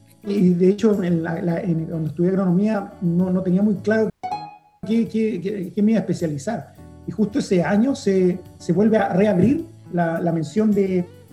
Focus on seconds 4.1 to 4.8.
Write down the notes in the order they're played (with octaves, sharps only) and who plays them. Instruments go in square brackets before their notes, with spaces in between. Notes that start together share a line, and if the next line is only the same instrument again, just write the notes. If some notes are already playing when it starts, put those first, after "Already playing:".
[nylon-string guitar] F#5
D#3 G#5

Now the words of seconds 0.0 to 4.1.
Y de hecho, en la, la, en, cuando estudié agronomía no, no tenía muy claro